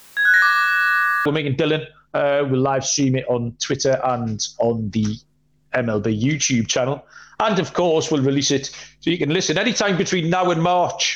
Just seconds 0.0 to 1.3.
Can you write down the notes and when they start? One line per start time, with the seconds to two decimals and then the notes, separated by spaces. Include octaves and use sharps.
0.17 G#6
0.25 F#6
0.34 A#6
0.42 D6